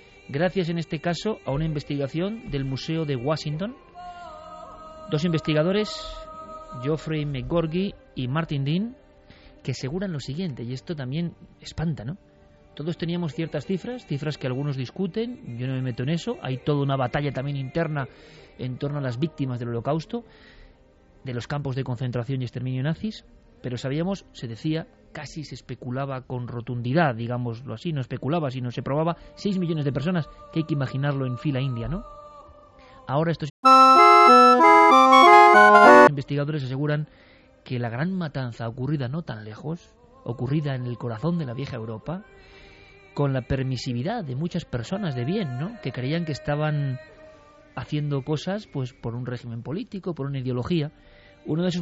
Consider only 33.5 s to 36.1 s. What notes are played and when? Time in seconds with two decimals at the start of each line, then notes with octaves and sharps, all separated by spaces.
33.64 C4 E6
33.95 F4 G#4
34.27 B3
34.59 E4 G#4
34.91 C4 D6
35.12 C#6
35.22 F4 G#4
35.32 G#5
35.54 G#3 F#5
35.74 F5
35.84 B3 D4 F#4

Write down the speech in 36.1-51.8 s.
investigadores aseguran que la gran matanza ocurrida no tan lejos, ocurrida en el corazón de la vieja Europa, con la permisividad de muchas personas de bien, ¿no? que creían que estaban haciendo cosas pues por un régimen político, por una ideología, uno de esos